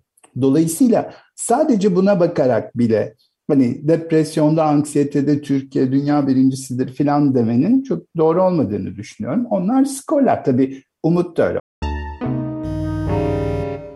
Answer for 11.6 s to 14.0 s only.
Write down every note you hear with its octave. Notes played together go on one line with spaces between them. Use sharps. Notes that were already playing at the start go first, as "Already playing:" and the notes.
D2 A5 A#5
C3 A3 B3 D#4
A#1 G2 D#3
D#2 G#2 C#3 F#3 G3